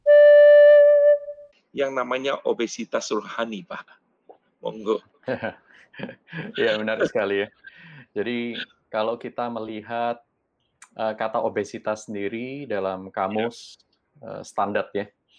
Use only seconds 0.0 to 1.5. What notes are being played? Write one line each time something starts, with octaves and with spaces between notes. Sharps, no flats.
D5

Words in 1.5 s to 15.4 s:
yang namanya obesitas rohani Pak? Monggo. ya benar sekali ya. Jadi kalau kita melihat uh, kata obesitas sendiri dalam kamus yeah. uh, standar ya,